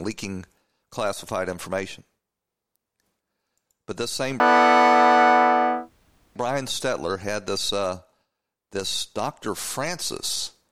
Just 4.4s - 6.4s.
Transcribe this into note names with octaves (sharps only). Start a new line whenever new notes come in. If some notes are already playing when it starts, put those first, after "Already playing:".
Already playing: B3 E4 A4 D5 F#5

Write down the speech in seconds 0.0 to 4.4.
leaking classified information. But this same